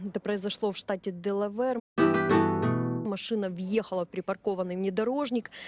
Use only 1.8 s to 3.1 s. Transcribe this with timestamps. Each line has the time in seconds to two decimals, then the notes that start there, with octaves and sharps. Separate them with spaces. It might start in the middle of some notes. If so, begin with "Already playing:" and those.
1.98 G2 E3 B3 E4 G4
2.14 G4 B4
2.29 G2 E3 B3 F#4 A4
2.62 B2 A3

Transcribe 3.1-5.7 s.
Машина въехала в припаркованный внедорожник,